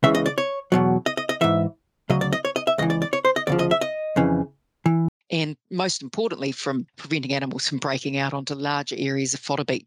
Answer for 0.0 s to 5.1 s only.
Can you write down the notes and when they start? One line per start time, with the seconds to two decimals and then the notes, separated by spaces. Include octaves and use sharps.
0.03 C#2 C#3 E3 E5
0.15 D#5
0.26 D5
0.38 C#5
0.72 E2 B2 F#3
1.06 D#5
1.17 D#5
1.29 D#5
1.41 G#2 E3 E5
2.10 D2 C#3 F#3 D#5
2.21 D5
2.33 D#5
2.45 C#5
2.56 D#5
2.67 E5
2.78 C#2 C#3 E3 D#5
2.90 D5
3.02 D5
3.13 C#5
3.25 C5
3.36 D#5
3.47 D2 C#3 F3 D5
3.59 D#5
3.71 E5
3.81 D#5
4.16 F2 C#3 E3
4.86 E3